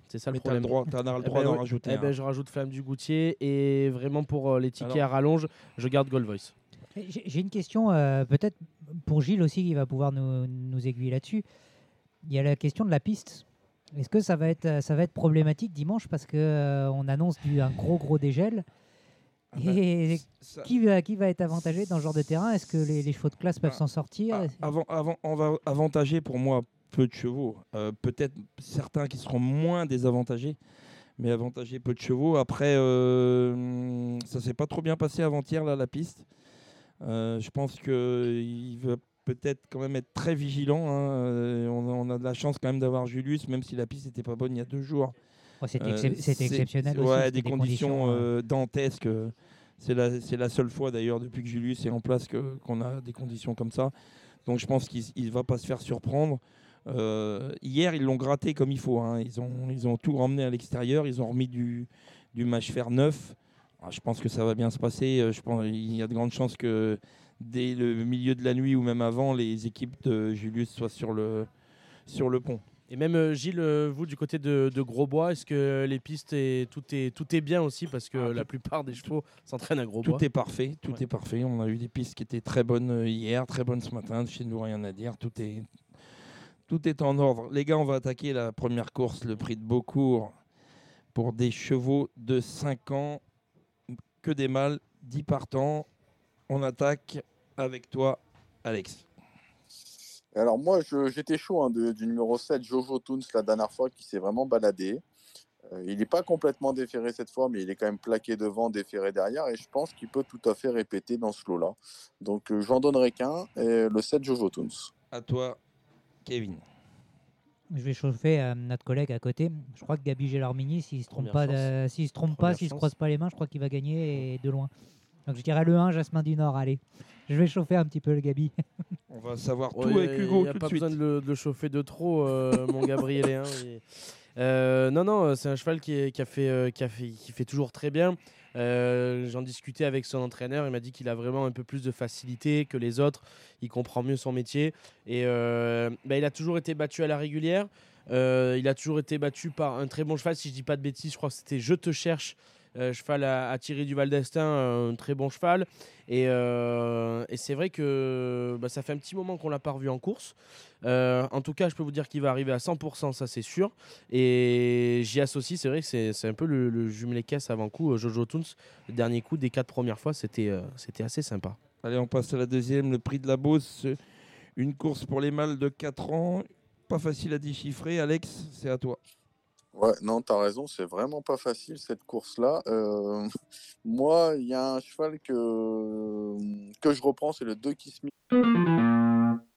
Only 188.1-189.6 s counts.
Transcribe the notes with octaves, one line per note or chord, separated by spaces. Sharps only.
B3
A#3
F3
E3
A#2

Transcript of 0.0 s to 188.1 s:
C'est ça le Mais problème. droit, t'en as le Eh droit ben d'en rajouter. Eh ben, je rajoute Flamme du Goutier. Et vraiment, pour euh, les tickets Alors- à rallonge, je garde Gold Voice. J'ai une question, euh, peut-être pour Gilles aussi, qui va pouvoir nous, nous aiguiller là-dessus. Il y a la question de la piste. Est-ce que ça va être, ça va être problématique dimanche parce que euh, on annonce du, un gros gros dégel? Ah bah, Et ça- qui va, qui va être avantagé dans ce genre de terrain? Est-ce que les, les chevaux de classe peuvent Ah, s'en sortir? Ah, avant, avant, on va avantager pour moi peu de chevaux. Euh, Peut-être certains qui seront moins désavantagés, mais avantager peu de chevaux. Après, euh, ça s'est pas trop bien passé avant-hier, là, la piste. Euh, je pense qu'il va peut-être quand même être très vigilant. hein. Euh, On, a- on a de la chance quand même d'avoir Julius, même si la piste n'était pas bonne il y a deux jours. Oh, C'était Euh, excep- exceptionnel aussi. Ouais, des, conditions, euh, euh, dantesques. C'est la, la seule fois d'ailleurs depuis que Julius est en place qu'on a des conditions comme ça. Donc je pense qu'il ne va pas se faire surprendre. Euh, hier, ils l'ont gratté comme il faut. hein. Ils, ont, ils ont tout ramené à l'extérieur. Ils ont remis du, du match fer neuf. Ah, je pense que ça va bien se passer. Je pense il y a de grandes chances que dès le milieu de la nuit ou même avant, les équipes de Julius soient sur le, sur le pont. Et même euh, Gilles, euh, vous du côté de, de Grosbois, est-ce que les pistes et tout est tout est bien aussi parce que Ah, la plupart des chevaux s'entraînent à Grosbois? Tout est parfait, tout Ouais. est parfait. On a eu des pistes qui étaient très bonnes euh, hier, très bonnes ce matin. Chez nous, rien à dire. Tout est, tout est en ordre. Les gars, on va attaquer la première course, le prix de Beaucourt, pour des chevaux de 5 ans, que des mâles, 10 partants. On attaque avec toi, Alex. Et Alors moi, j'étais chaud hein, de- du numéro 7, Jojo Toons, la dernière fois, qui s'est vraiment baladé. Euh, il n'est pas complètement déféré cette fois, mais il est quand même plaqué devant, déféré derrière, et je pense qu'il peut tout à fait répéter dans ce lot-là. Donc euh, j'en donnerai qu'un, et le 7, Jojo Toons. À toi, Kevin. Je vais chauffer euh, notre collègue à côté. Je crois que Gabi Gellarmini, s'il se trompe Première pas, de- s'il se trompe pas, s'il se chance. croise pas les mains, je crois qu'il va gagner et de loin. Donc je dirais le 1, Jasmin du Nord. Allez, je vais chauffer un petit peu le Gabi. On va savoir Ouais, tout avec a- Hugo y a tout pas de suite. besoin de le, de le chauffer de trop, euh, mon Gabrielien. Il- Euh, non, non, euh, c'est un cheval qui, est- qui a fait, euh, qui, a fait, qui fait toujours très bien. Euh, J'en discutais avec son entraîneur. Il m'a dit qu'il a vraiment un peu plus de facilité que les autres. Il comprend mieux son métier. Et euh, bah, il a toujours été battu à la régulière. Euh, il a toujours été battu par un très bon cheval. Si je dis pas de bêtises, je crois que c'était Je te cherche. Euh, cheval à, à Thierry Duval d'Estaing, un très bon cheval. Et, euh, c'est vrai que bah, ça fait un petit moment qu'on l'a pas revu en course. Euh, en tout cas, je peux vous dire qu'il va arriver à 100%, ça c'est sûr. Et j'y associe, c'est vrai que c'est un peu le, jumelé caisse avant coup. euh, Jojo Toons, le dernier coup des quatre premières fois, c'était euh, c'était assez sympa. Allez, on passe à la deuxième, le prix de la Beauce. Une course pour les mâles de 4 ans. Pas facile à déchiffrer. Alex, c'est à toi. Ouais, non, t'as raison, c'est vraiment pas facile cette course-là. Euh, moi, il y a un cheval que, que je reprends, c'est le 2 Kiss Me